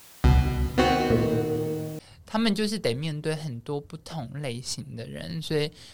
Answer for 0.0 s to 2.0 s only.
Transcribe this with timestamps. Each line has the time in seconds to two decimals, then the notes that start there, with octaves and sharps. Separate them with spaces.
0.24 C#2 B2
0.78 D#3 B3 C4 F#4
1.10 A#2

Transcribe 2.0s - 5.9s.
他们就是得面对很多不同类型的人，所以